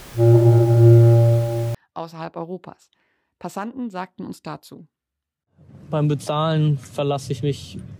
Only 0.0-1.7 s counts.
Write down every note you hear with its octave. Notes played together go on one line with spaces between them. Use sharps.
A#2
B2
A#2
A#2